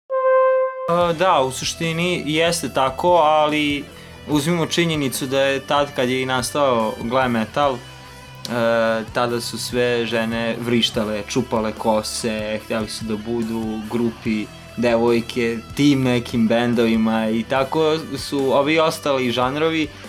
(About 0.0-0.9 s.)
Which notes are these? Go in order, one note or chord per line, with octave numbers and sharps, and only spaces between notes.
C5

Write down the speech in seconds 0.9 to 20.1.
e, da, u suštini jeste tako, ali uzmimo činjenicu da je tad kad je i nastao glam metal, e, tada su sve žene vrištale, čupale kose, htjeli su da budu grupi devojke, tim nekim bendovima i tako su ovi ostali žanrovi